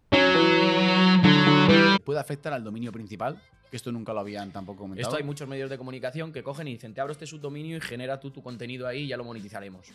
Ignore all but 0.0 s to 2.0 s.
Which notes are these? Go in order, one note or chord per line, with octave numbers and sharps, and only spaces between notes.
F#3 C#4
E3
D3 F#3
D3
E3 G3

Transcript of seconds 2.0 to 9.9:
puede afectar al dominio principal, que esto nunca lo habían tampoco comentado. Esto hay muchos medios de comunicación que cogen y dicen, te abro este subdominio y genera tú tu contenido ahí y ya lo monetizaremos.